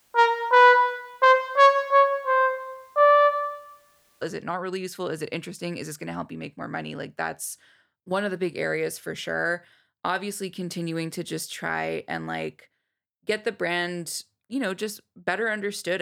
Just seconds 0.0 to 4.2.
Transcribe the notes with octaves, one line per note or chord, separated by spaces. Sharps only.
A#4
B4
C5
C#5
C#5
C5
D5